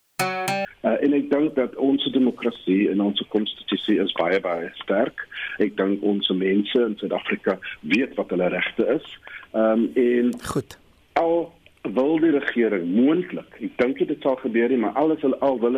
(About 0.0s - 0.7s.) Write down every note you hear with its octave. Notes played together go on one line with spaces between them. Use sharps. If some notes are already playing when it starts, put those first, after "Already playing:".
F#3
G3